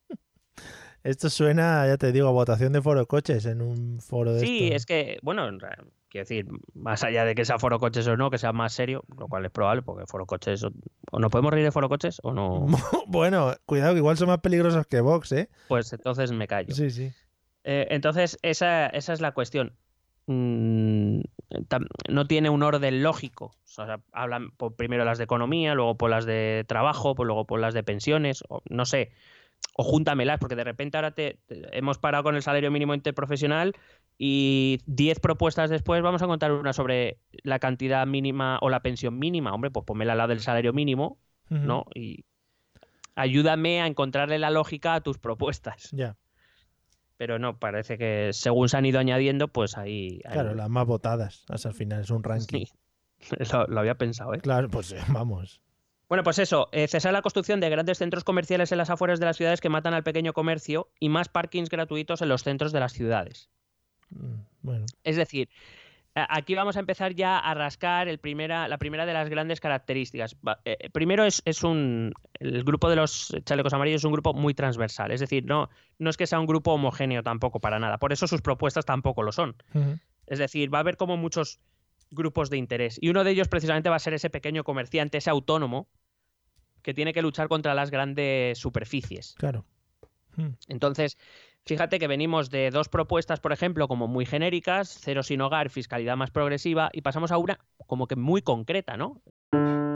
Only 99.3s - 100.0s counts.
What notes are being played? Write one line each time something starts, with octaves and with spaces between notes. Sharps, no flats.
D3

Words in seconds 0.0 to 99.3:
Esto suena, ya te digo, a votación de foro coches en un foro de Sí, es que, bueno, quiero decir, más allá de que sea foro coches o no, que sea más serio, lo cual es probable, porque foro coches, o, o nos podemos reír de foro coches o no, bueno, cuidado, que igual son más peligrosos que Vox, ¿eh? pues entonces me callo. Sí, sí. Eh, entonces, esa, esa es la cuestión. Mm, no tiene un orden lógico. O sea, hablan por primero las de economía, luego por las de trabajo, pues luego por las de pensiones, o no sé. O júntamelas, porque de repente ahora te, te- hemos parado con el salario mínimo interprofesional y 10 propuestas después vamos a contar una sobre la cantidad mínima o la pensión mínima. Hombre, pues ponme la del salario mínimo. ¿no? Y ayúdame a encontrarle la lógica a tus propuestas Ya, pero no, parece que según se han ido añadiendo, pues ahí... ahí- claro, las más votadas. Hasta el final es un ranking. Sí, lo, lo había pensado, ¿eh? Claro, pues vamos. Bueno, pues eso, eh, cesar la construcción de grandes centros comerciales en las afueras de las ciudades que matan al pequeño comercio y más parkings gratuitos en los centros de las ciudades. Mm, Bueno, Es decir, aquí vamos a empezar ya a rascar el primera, la primera de las grandes características. Va- eh, primero es, es un. El grupo de los chalecos amarillos es un grupo muy transversal. Es decir, no, no es que sea un grupo homogéneo tampoco para nada. Por eso sus propuestas tampoco lo son. Es decir, va a haber como muchos grupos de interés. Y uno de ellos precisamente va a ser ese pequeño comerciante, ese autónomo, que tiene que luchar contra las grandes superficies. claro. Mm, Entonces, fíjate que venimos de dos propuestas, por ejemplo, como muy genéricas, cero sin hogar, fiscalidad más progresiva, y pasamos a una como que muy concreta, ¿no?